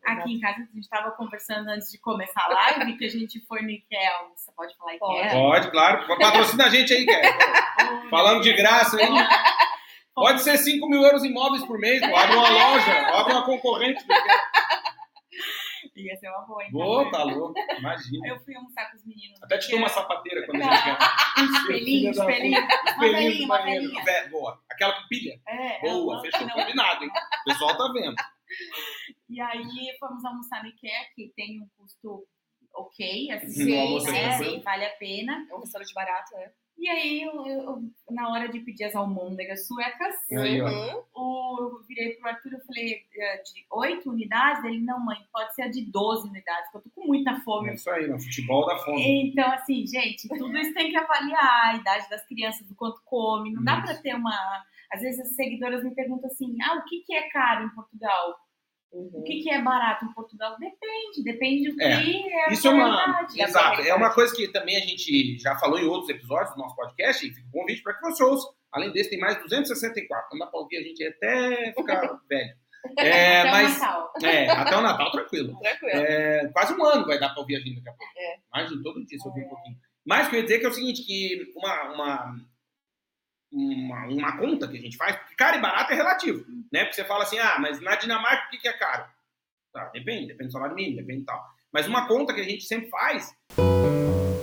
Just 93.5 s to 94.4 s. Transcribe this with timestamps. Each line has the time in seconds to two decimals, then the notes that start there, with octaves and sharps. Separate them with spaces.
93.58 F#2 B4
93.84 D3
94.07 F#2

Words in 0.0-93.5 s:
Aqui em casa, a gente estava conversando antes de começar a live que a gente foi no IKEA. Você pode falar IKEA? Pode, claro. Patrocina a gente aí, Ikea. Falando de graça, hein? Pode ser 5 mil euros imóveis por mês, abre uma loja, abre uma concorrente. Ia ser uma boa, então. Boa, tá louco, imagina. Eu fui almoçar com os meninos. Até te dou uma sapateira quando a gente chegar. Espelhinho, espelhinho. Espelhinho do banheiro. Boa. Aquela com pilha? É, Boa, fechou. Não, Combinado, hein? O pessoal tá vendo. E aí fomos almoçar no IKEA, que tem um custo ok, assim, Sim, é né? tranquilo. Vale a pena. É um restaurante barato, né? E aí, eu, eu- na hora de pedir as almôndegas suecas, Aí, o, eu virei pro Arthur e falei, eh, de oito unidades? Ele, não, mãe, pode ser a de 12 unidades, porque eu tô com muita fome. É isso aí, no futebol da fome. Então, assim, gente, tudo isso tem que avaliar a idade das crianças, do quanto come. Não dá para ter uma. Às vezes as seguidoras me perguntam assim: ah, o que, que é caro em Portugal? O Uhum. que, que é barato em Portugal? Depende, depende do que É, é, a Isso é uma. É Exato. É uma coisa que também a gente já falou em outros episódios do nosso podcast. E fica o convite para que você ouça. Além desse, tem mais 264. Não dá para ouvir a gente até ficar velho. É, Até o mas. Natal. É, até o Natal, tranquilo. Tranquilo. É, quase um ano vai dar para ouvir a gente daqui a pouco. É. Imagina, todo dia se ouvir um pouquinho. Mas o que eu ia dizer que é o seguinte, que uma, uma, uma, uma conta que a gente faz, porque caro e barato é relativo, né? Porque você fala assim, ah, mas na Dinamarca o que que é caro? Tá, depende, depende do salário mínimo, depende e tal. Mas uma conta que a gente sempre faz,